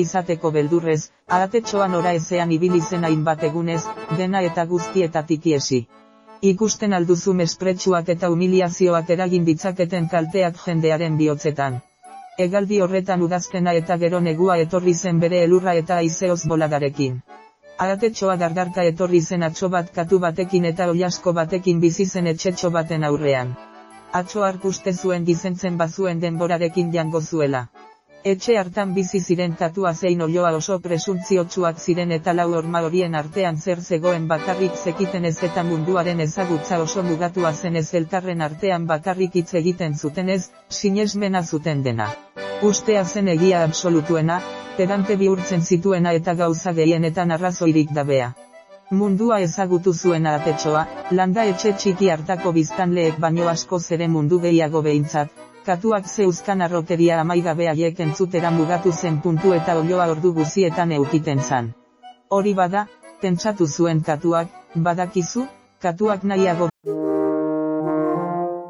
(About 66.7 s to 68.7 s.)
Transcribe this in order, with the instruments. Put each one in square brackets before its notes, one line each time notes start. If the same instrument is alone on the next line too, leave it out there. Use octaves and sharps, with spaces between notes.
[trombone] D#3 [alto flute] G#4
[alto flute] G4
[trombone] D#3 [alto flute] F4
[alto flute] F4
[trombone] F3